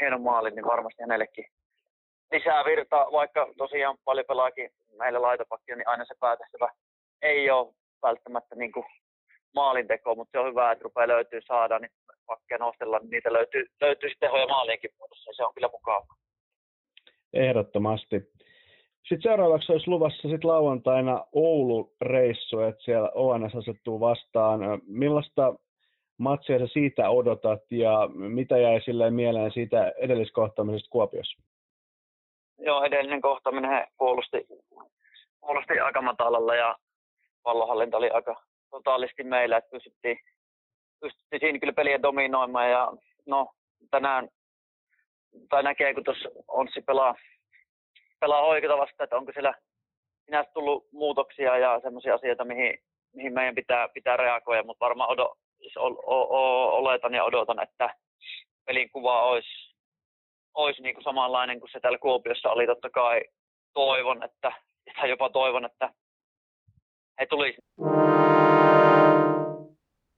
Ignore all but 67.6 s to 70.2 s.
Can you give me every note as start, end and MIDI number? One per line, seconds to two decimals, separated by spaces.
67.80 69.67 50
67.80 69.67 51
67.80 69.67 55
67.80 69.67 63
67.80 69.67 65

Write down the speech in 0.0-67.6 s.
hienon maalin, niin varmasti hänellekin lisää virtaa, vaikka tosiaan paljon pelaakin meillä laitopakkia, niin aina se päätehtävä ei ole välttämättä niin kuin maalinteko, mutta se on hyvä, että rupeaa löytyy saada, niin pakkeja nostella, niin niitä löytyy, löytyy sitten tehoja maaliinkin muodossa, se on kyllä mukava. Ehdottomasti. Sitten seuraavaksi olisi luvassa sit lauantaina Oulu-reissu, että siellä ONS asettuu vastaan. Millaista matsia sä siitä odotat ja mitä jäi silleen mieleen siitä edelliskohtaamisesta Kuopiossa? Joo, edellinen kohtaaminen puolusti, puolusti aika matalalla ja pallohallinta oli aika totaalisti meillä, että pystyttiin, pystyttiin siinä kyllä peliä dominoimaan ja no tänään tai näkee, kun tuossa Onssi pelaa, pelaa oikeita vasta, että onko siellä sinänsä tullut muutoksia ja semmoisia asioita, mihin, mihin meidän pitää, pitää reagoida, mutta varmaan odo, siis oletan ja odotan, että pelin kuva olisi, olisi niin kuin samanlainen kuin se täällä Kuopiossa oli. Totta kai toivon, että, tai jopa toivon, että he tulisi